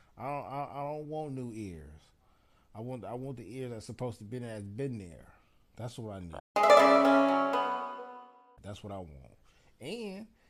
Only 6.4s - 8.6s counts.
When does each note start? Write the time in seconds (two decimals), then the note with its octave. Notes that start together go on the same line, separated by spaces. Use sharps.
6.56 G#3
6.63 E5
6.70 D5
6.77 C#3 E5
7.05 C#4
7.28 F#3
7.53 B3